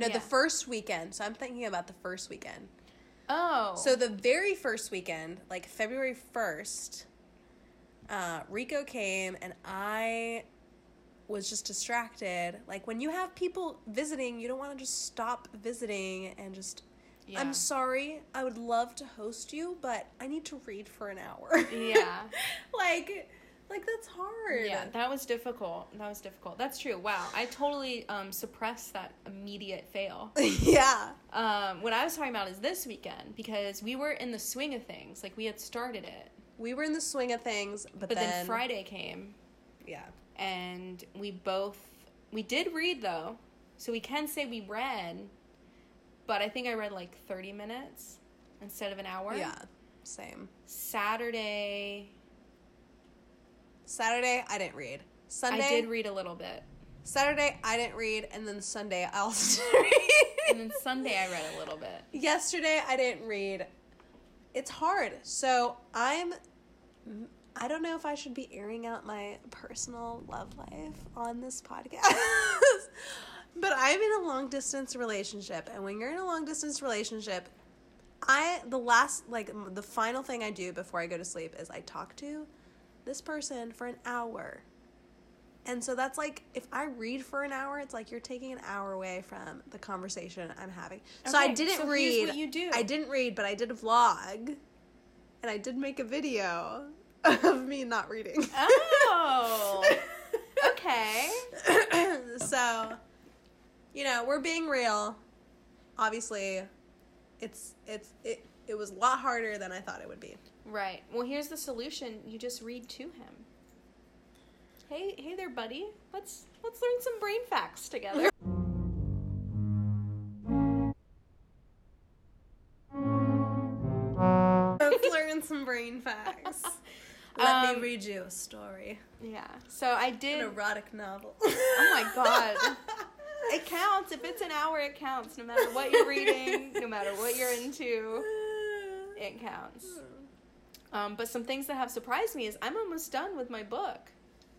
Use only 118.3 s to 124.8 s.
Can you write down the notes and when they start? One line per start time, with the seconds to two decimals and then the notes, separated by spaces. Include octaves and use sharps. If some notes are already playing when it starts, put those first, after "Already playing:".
118.41 B1 F#2 F3
118.94 G1
119.49 G#2
120.45 A1 A#3 C#4
122.94 A2 C4 C#4
123.78 A1 C3
124.16 B2 F#3